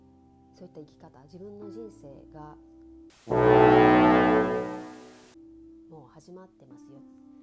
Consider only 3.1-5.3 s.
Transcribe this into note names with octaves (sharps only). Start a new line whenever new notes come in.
B1 A2